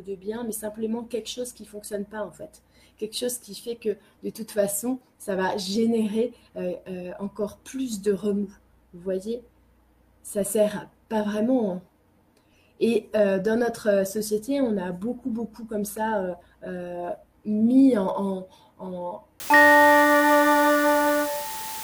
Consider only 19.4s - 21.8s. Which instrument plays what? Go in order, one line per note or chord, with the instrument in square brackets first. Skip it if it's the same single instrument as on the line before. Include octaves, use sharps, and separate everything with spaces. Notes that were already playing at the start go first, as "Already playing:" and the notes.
[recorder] D4 [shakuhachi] D5 [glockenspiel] A5 A#6